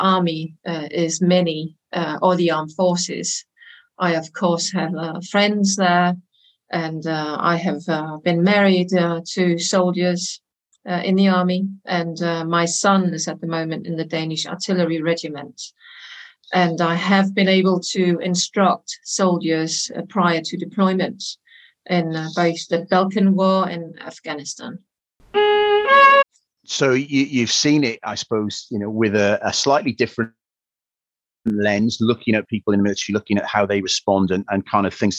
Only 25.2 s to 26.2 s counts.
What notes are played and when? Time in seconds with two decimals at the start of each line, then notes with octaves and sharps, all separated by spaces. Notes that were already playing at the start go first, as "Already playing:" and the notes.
25.35 G#4
25.88 C#5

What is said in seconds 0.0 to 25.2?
army uh, is many, uh, or the armed forces. I, of course, have friends there, and I have been married to soldiers uh, in the army, and uh, my son is at the moment in the Danish Artillery Regiment. And I have been able to instruct soldiers uh, prior to deployment in uh, both the Balkan War and Afghanistan.